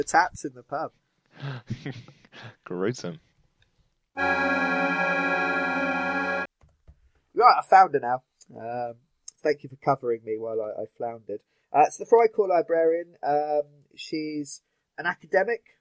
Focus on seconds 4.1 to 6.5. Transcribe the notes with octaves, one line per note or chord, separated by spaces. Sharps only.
F2 F#3 C#4 G5 G#5